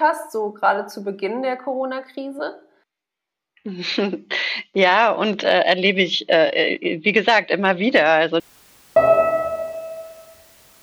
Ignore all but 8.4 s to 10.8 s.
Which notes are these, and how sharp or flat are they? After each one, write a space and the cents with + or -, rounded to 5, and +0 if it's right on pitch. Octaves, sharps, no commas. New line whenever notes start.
E5 -25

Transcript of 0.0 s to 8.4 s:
hast, so gerade zu Beginn der Corona-Krise? Ja, und äh, erlebe ich, äh, äh, wie gesagt, immer wieder. Also